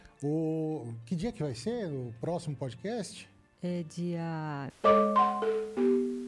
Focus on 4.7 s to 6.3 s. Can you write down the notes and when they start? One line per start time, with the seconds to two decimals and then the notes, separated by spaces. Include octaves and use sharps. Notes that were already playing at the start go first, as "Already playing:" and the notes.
4.84 G#3 A4 C#5 D#5 D6
5.16 F#5 C6
5.42 A4
5.77 B3 G4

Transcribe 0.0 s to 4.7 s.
O... Que dia que vai ser o próximo podcast? É dia.